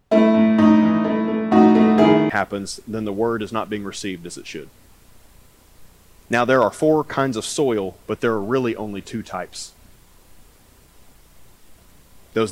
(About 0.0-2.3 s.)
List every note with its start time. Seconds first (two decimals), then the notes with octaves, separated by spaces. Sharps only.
0.11 A3 E4
0.34 A2
0.58 A2 D#4
0.82 E3
1.04 A3 E4
1.28 A3
1.51 A2 D#4 F#4
1.75 A3
1.98 D#3 E4 G#4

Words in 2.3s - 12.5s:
happens, then the word is not being received as it should. Now, there are four kinds of soil, but there are really only two types those